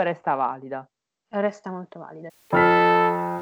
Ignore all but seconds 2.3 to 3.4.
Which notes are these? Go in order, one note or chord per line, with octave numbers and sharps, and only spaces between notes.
F2 A4 F6 B6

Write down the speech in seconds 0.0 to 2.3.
resta valida. Resta molto valida,